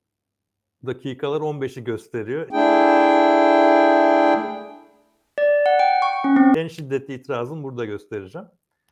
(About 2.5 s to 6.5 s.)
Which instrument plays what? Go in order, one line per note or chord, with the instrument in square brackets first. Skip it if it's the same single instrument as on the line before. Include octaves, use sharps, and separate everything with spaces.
[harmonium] A3 D4 E4 G#4 G5
[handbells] D5
F#5
G5
C#6
C#4
C4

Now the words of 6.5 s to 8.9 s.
En şiddetli itirazım burada göstereceğim.